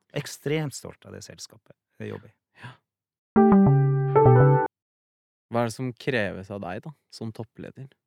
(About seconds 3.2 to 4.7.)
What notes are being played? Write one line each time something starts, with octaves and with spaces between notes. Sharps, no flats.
A3 G4
G3
C#3
A4
B2 G4
B4
C#3